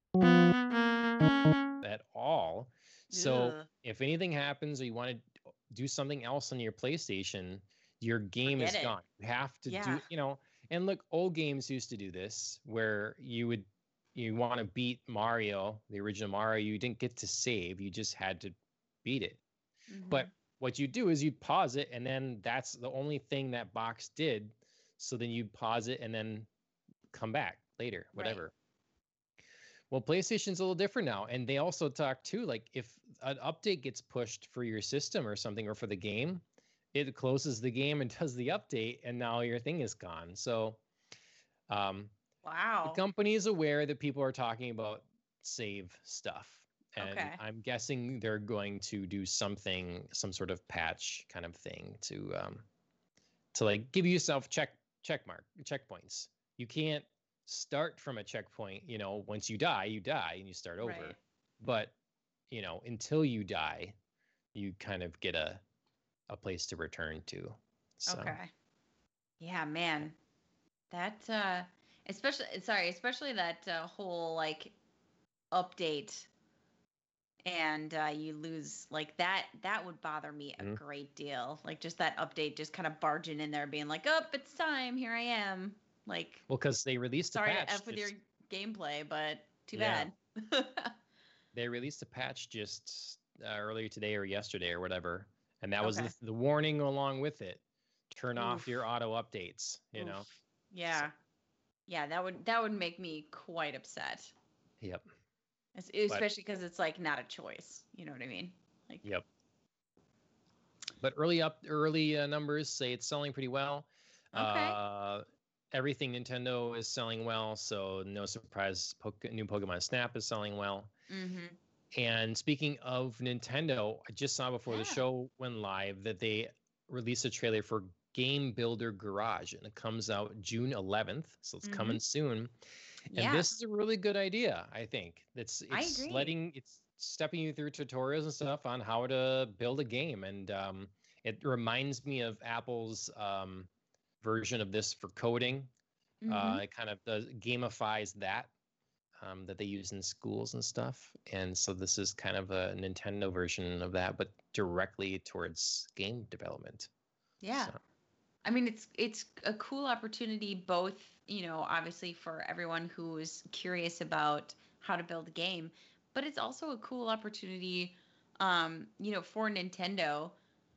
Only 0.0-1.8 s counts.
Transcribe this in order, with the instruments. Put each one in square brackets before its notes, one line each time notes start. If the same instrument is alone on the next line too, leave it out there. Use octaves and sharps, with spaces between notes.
[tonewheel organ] F#3
[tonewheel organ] F3 [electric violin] B3
[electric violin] A#3
[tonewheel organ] D#3 [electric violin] C#4
[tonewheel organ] D#3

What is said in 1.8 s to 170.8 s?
at all so Ugh. if anything happens or you want to do something else on your playstation your game is it. gone you have to Yeah. do you know and look old games used to do this where you would you want to beat mario the original mario you didn't get to save you just had to beat it but Mhm. what you do is you pause it and then that's the only thing that box did so then you pause it and then come back later Right. whatever Well, PlayStation's a little different now, and they also talk too. Like if an update gets pushed for your system or something, or for the game, it closes the game and does the update, and now your thing is gone. So, um, wow, the company is aware that people are talking about save stuff, and Okay. I'm guessing they're going to do something, some sort of patch kind of thing to, um, to like give yourself check check mark checkpoints. You can't start from a checkpoint. You know, once you die, you die and you start over Right. but you know until you die you kind of get a a place to return to so Okay. Yeah, man. That uh especially sorry, especially that uh, whole like update and uh you lose like that that would bother me a Mhm. great deal. Like just that update just kind of barging in there being like, "Oh, it's time. Here I am." Like well because they released sorry a to patch F with just- your gameplay, but too Yeah. bad. they released a patch just uh, earlier today or yesterday or whatever and that was the, the warning along with it turn off your auto updates you know Oof. Yeah. Yeah, that would that would make me quite upset. yep Es- Especially because it's like not a choice. You know what I mean? Like yep but early up early uh, numbers say it's selling pretty well Okay. uh everything nintendo is selling well so no surprise new pokemon snap is selling well Mm-hmm. And speaking of Nintendo, I just saw before the show went live that they released a trailer for Game Builder Garage, and it comes out June 11th, so it's coming soon. And Yeah. this is a really good idea, I think. It's I it's letting it's stepping you through tutorials and stuff on how to build a game, and um, it reminds me of Apple's um, version of this for coding. Mm-hmm. Uh, it kind of does gamifies that um, that they use in schools and stuff. And so this is kind of a Nintendo version of that, but directly towards game development. yeah. So, I mean, it's it's a cool opportunity, both you know, obviously for everyone who is curious about how to build a game, but it's also a cool opportunity, um, you know, for Nintendo.